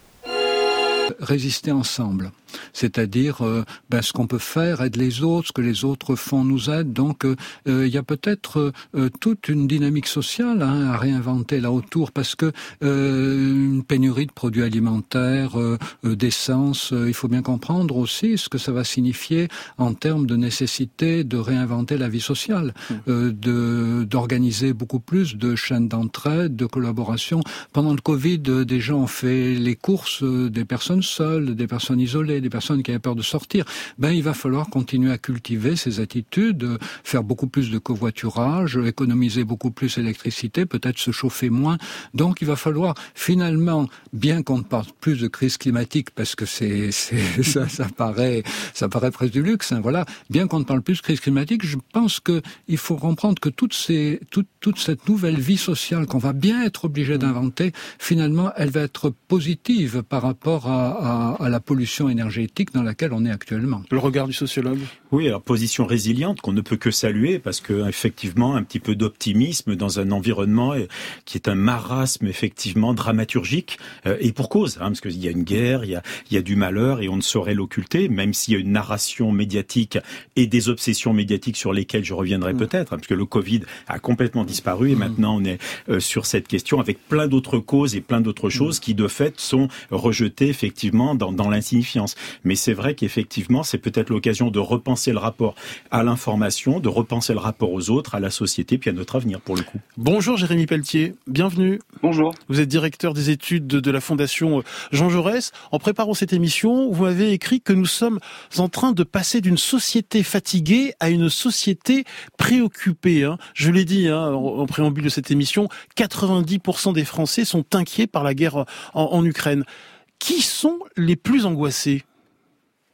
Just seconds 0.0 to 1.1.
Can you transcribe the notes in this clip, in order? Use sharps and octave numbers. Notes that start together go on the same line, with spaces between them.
B3 F4 G#4 F6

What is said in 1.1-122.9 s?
résister ensemble c'est-à-dire euh, ben, ce qu'on peut faire aide les autres, ce que les autres font nous aide. Donc euh, euh, il y a peut-être toute une dynamique sociale hein, à réinventer là autour, parce que une pénurie de produits alimentaires, d'essence, il faut bien comprendre aussi ce que ça va signifier en termes de nécessité de réinventer la vie sociale, mmh. de d'organiser beaucoup plus de chaînes d'entraide, de collaboration. Pendant le Covid, des gens ont fait les courses des personnes seules, des personnes isolées des personnes qui avaient peur de sortir, ben il va falloir continuer à cultiver ces attitudes, faire beaucoup plus de covoiturage, économiser beaucoup plus d'électricité, peut-être se chauffer moins. Donc il va falloir finalement, bien qu'on ne parle plus de crise climatique parce que c'est ça, ça paraît ça paraît presque du luxe, hein, voilà. Bien qu'on ne parle plus de crise climatique, je pense que il faut comprendre que toutes ces toute toute cette nouvelle vie sociale qu'on va bien être obligé d'inventer, finalement, elle va être positive par rapport à, à, à la pollution énergétique dans laquelle on est actuellement. Le regard du sociologue? Oui, alors position résiliente qu'on ne peut que saluer parce que effectivement un petit peu d'optimisme dans un environnement qui est un marasme effectivement dramaturgique euh, et pour cause, hein, parce qu'il y a une guerre, il y a, il y a du malheur et on ne saurait l'occulter, même s'il y a une narration médiatique et des obsessions médiatiques sur lesquelles je reviendrai mm. peut-être, hein, parce que le Covid a complètement disparu et mm. maintenant on est euh, sur cette question avec plein d'autres causes et plein d'autres mm. choses qui de fait sont rejetées effectivement dans, dans l'insignifiance. Mais c'est vrai qu'effectivement, c'est peut-être l'occasion de repenser le rapport à l'information, de repenser le rapport aux autres, à la société, puis à notre avenir pour le coup. Bonjour Jérémy Pelletier, bienvenue. Bonjour. Vous êtes directeur des études de la Fondation Jean Jaurès. En préparant cette émission, vous m'avez écrit que nous sommes en train de passer d'une société fatiguée à une société préoccupée. Hein. Je l'ai dit hein, en, préambule de cette émission, 90% des Français sont inquiets par la guerre en Ukraine. Qui sont les plus angoissés